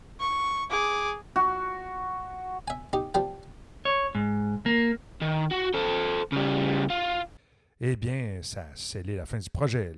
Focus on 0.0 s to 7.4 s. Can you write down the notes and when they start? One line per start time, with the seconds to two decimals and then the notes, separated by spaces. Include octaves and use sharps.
0.20 C#6
0.70 G#4 D6
1.36 F#4
2.68 E5 G#5
2.93 D#4 G4
3.14 F3 G3 G5
3.85 C#5
4.15 G#2
4.66 A#3
5.22 D#3
5.52 F#4
5.75 A4 C5
6.32 C#3 G3
6.90 F4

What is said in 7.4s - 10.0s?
eh bien, ça a scellé la fin du projet.